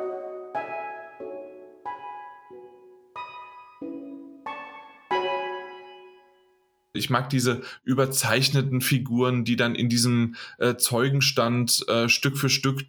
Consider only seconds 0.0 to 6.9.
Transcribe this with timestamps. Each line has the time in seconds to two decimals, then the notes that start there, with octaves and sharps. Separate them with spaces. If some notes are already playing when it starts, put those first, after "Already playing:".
Already playing: F#4 C#5 D#5 F#5
0.55 E5 G#5
1.20 D#4 F#4 A4 C#5
1.86 G#5 B5
2.51 F#4 B4
3.16 B5 D#6
3.81 C#4 E4 B4
4.46 A5 C#6
5.11 F#4 C#5 G#5 B5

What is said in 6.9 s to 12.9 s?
Ich mag diese überzeichneten Figuren, die dann in diesem äh, Zeugenstand äh, Stück für Stück